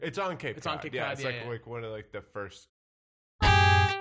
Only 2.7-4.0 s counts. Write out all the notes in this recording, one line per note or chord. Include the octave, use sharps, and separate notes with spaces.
F#2 A2 G4 G#4